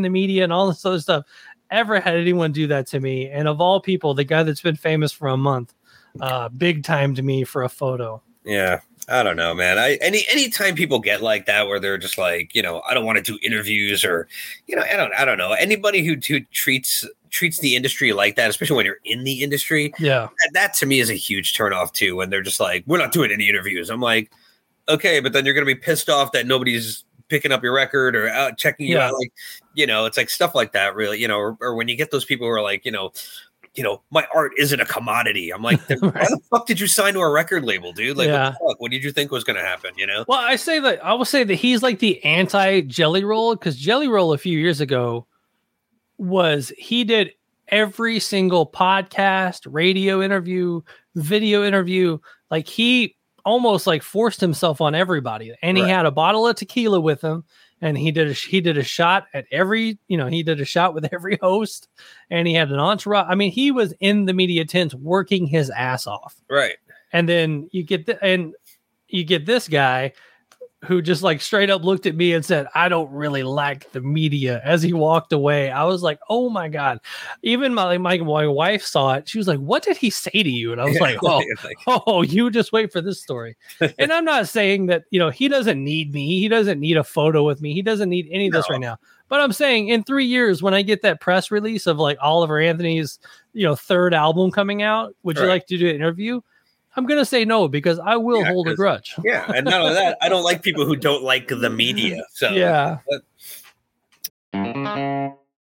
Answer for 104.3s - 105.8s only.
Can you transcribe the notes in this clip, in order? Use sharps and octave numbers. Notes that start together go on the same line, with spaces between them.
G2
A#2
C#3
G#3
C#3